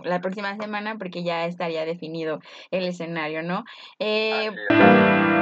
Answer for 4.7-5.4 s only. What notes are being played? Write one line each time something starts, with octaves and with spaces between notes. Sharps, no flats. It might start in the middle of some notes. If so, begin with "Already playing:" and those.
Already playing: A2 D4 E4
E3 G3 A#3